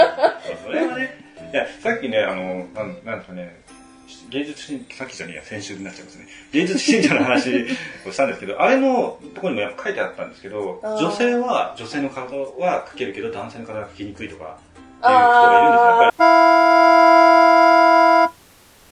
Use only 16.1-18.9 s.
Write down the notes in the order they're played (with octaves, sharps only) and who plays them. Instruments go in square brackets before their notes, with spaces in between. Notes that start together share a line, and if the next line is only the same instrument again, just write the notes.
[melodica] E4 F5